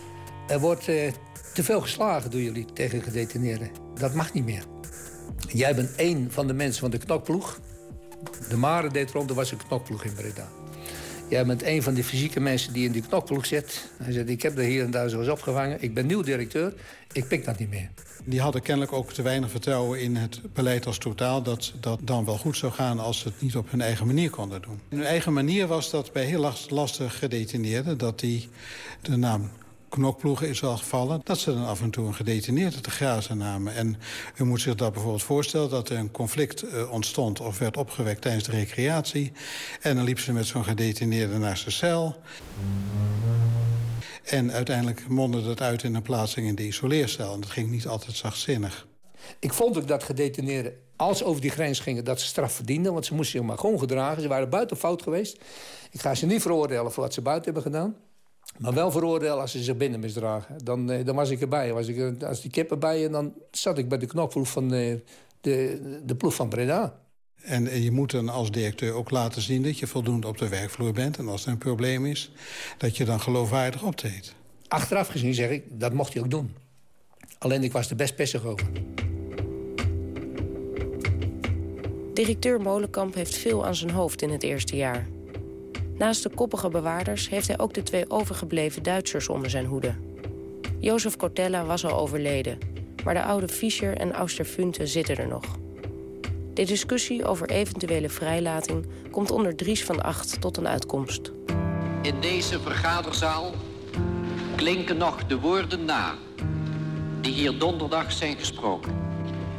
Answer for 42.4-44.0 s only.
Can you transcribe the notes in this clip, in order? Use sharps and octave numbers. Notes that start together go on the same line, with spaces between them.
G2
G#2
A#2